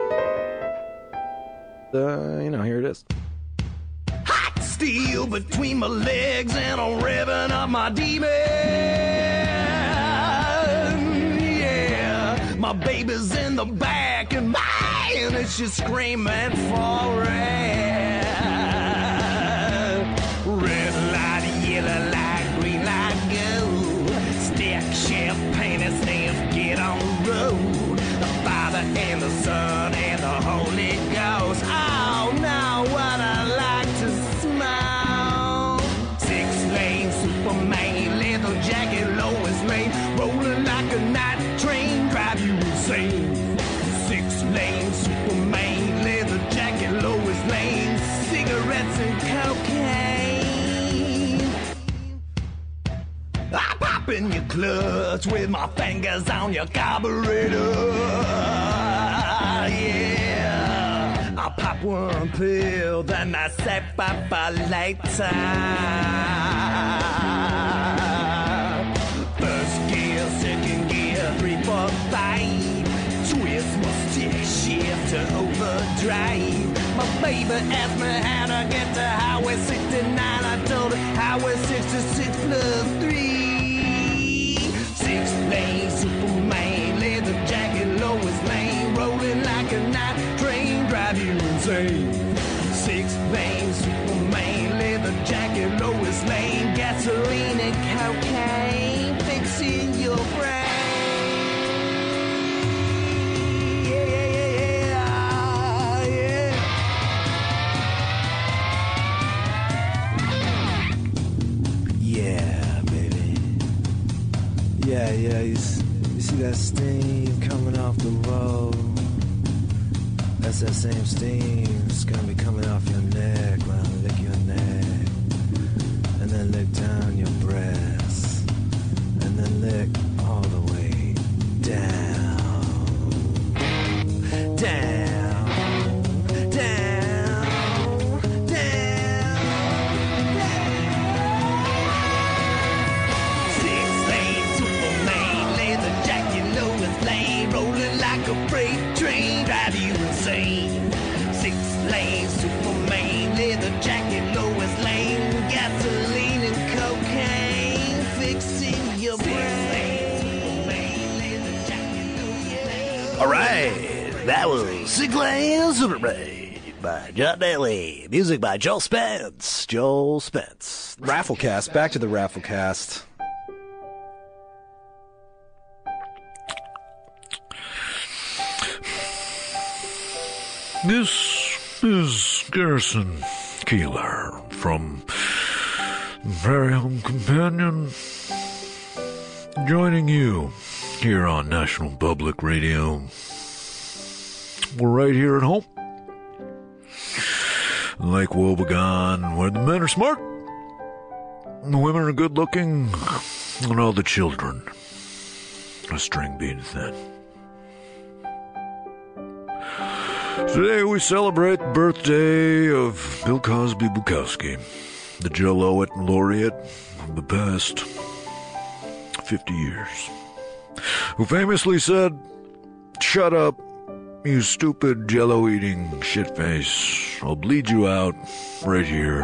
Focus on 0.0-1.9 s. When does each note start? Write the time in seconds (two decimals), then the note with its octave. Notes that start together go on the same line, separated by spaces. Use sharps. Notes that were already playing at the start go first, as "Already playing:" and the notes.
Already playing: G4 A4 B4
0.11 D#5
0.18 C5
0.25 D#5
0.36 D#5
0.61 E5
1.13 G5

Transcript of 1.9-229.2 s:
uh, you know here it is. Hot steel between my legs and I'm revving up my demon. Yeah, my baby's in the back and it's just screaming for red. On your carburetor. Yeah, I pop one pill, then I say bye bye later. First gear, second gear, three, four, five. Twist my stick shift to overdrive. My baby asked me how to get to Highway 69. I told her Highway 66 plus 3. Six lane insane. Six lane Superman, leather jacket, Lois Lane. Gasoline and cocaine, fixing your brain. Yeah, yeah, yeah, yeah. Yeah, baby. Yeah, yeah, you see that steam coming off the road? That same steam that's gonna be coming off your neck All right, that was Six Lane Superman by Jon Daly. Music by Joel Spence. Joel Spence. Rafflecast back to the Rafflecast This is Garrison Keillor from Very Home Companion, joining you here on National Public Radio. We're right here at home, Lake Wobegon, where the men are smart, the women are good looking, and all the children are string bean thin. Today we celebrate the birthday of Bill Cosby Bukowski, the Joe Lowett laureate of the past 50 years, who famously said, Shut up, you stupid jello eating shitface. I'll bleed you out right here